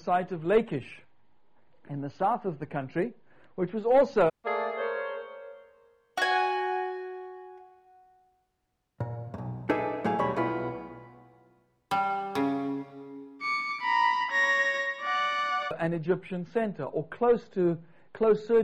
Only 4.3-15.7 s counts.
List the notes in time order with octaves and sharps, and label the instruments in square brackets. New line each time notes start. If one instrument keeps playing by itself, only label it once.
[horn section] A3 A#3 G#4 A4 D5
A#4 C5 C#5
[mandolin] F#4 G#5
[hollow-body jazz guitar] A#2
B1 F#2
D4 D#4 G#4 A4 B4 E5
A2 F#3 A3 G#4 F5
D#2 B2 G3 C#5 B5
B1 B3 E4 F4 B5
[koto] G3
C#3
[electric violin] D6 C#7
A#5 B5
C#5 A#6
D5 F#5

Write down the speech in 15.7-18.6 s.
an Egyptian center or close to, closer